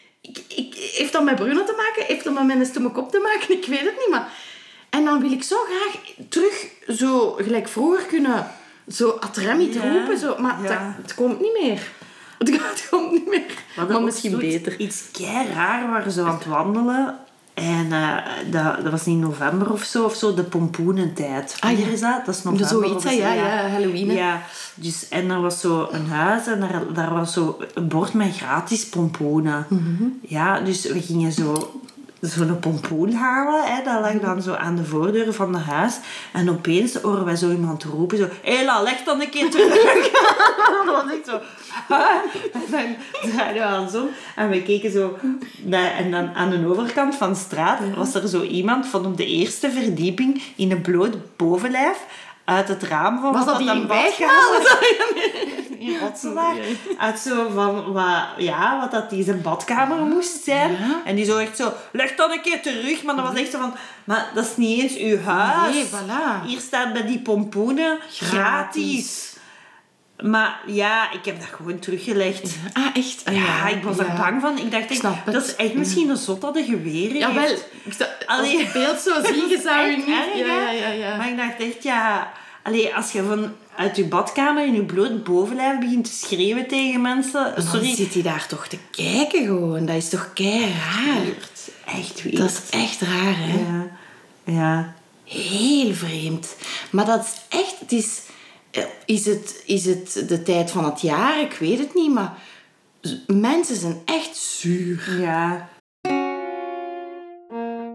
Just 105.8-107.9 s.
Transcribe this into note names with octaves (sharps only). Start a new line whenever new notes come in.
C#4 F#4
F4
A#3